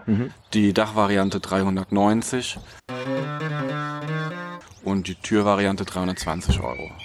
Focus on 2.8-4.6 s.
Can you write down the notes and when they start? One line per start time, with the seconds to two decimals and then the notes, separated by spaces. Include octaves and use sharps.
2.89 B2
3.05 C3
3.17 D#3
3.22 D3
3.40 D#3
3.49 D3
3.59 C3
3.69 D3
4.01 D3
4.07 D#3
4.30 F3